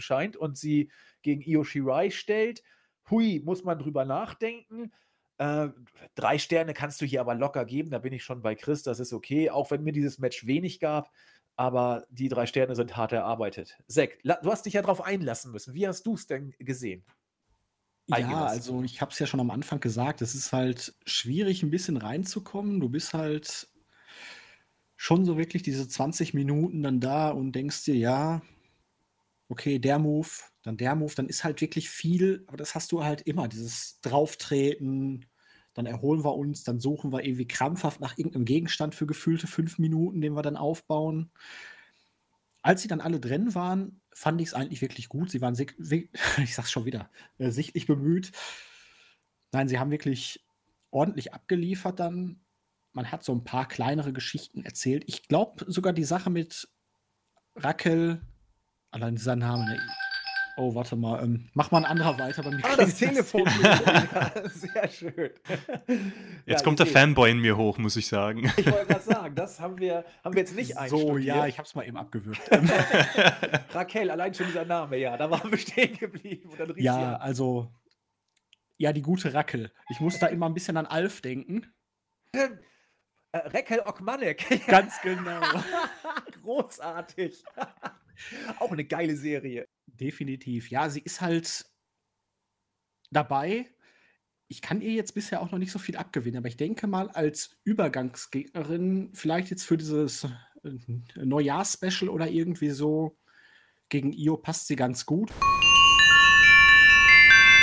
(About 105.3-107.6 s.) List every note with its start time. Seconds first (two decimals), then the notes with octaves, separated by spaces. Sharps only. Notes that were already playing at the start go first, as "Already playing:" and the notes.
105.42 C#6
105.62 F7
105.76 F#7
105.99 A6
106.11 F6
106.24 E7
106.43 D7
106.69 A6
106.90 E7
107.08 C7
107.30 G6
107.46 E7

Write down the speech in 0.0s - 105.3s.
scheint und sie gegen Io Shirai stellt. Hui, muss man drüber nachdenken. Äh, drei Sterne kannst du hier aber locker geben, da bin ich schon bei Chris, das ist okay, auch wenn mir dieses Match wenig gab aber die drei Sterne sind hart erarbeitet. Zack, du hast dich ja darauf einlassen müssen. Wie hast du es denn gesehen? Ja, also ich habe es ja schon am Anfang gesagt, es ist halt schwierig, ein bisschen reinzukommen. Du bist halt schon so wirklich diese 20 Minuten dann da und denkst dir, ja, okay, der Move, dann der Move, dann ist halt wirklich viel, aber das hast du halt immer, dieses Drauftreten, dann erholen wir uns, dann suchen wir irgendwie krampfhaft nach irgendeinem Gegenstand für gefühlte fünf Minuten, den wir dann aufbauen. Als sie dann alle drin waren, fand ich es eigentlich wirklich gut. Sie waren, ich sag's schon wieder, äh, sichtlich bemüht. Nein, sie haben wirklich ordentlich abgeliefert dann. Man hat so ein paar kleinere Geschichten erzählt. Ich glaube sogar die Sache mit Raquel, allein dieser Name, ne? Oh, warte mal. Ähm, mach mal ein anderer weiter. Bei mir ah, das Telefon. sehr schön. Jetzt ja, kommt der Fanboy in mir hoch, muss ich sagen. Ich wollte gerade sagen, das haben wir, haben wir jetzt nicht So, ja, ich habe es mal eben abgewürgt. Raquel, allein schon dieser Name, ja, da waren wir stehen geblieben. ja, also, ja, die gute Rackel. Ich muss da immer ein bisschen an Alf denken. Äh, Raquel Okmanek. Ganz genau. Großartig. Auch eine geile Serie. Definitiv. Ja, sie ist halt dabei. Ich kann ihr jetzt bisher auch noch nicht so viel abgewinnen, aber ich denke mal, als Übergangsgegnerin, vielleicht jetzt für dieses äh, Neujahrs-Special oder irgendwie so, gegen Io passt sie ganz gut.